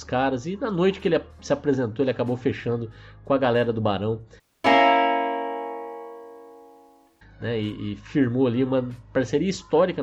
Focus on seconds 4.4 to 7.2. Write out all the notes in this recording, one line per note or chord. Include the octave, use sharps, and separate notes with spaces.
A#3 C#4 E4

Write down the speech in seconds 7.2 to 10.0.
né, e, e, firmou ali uma parceria histórica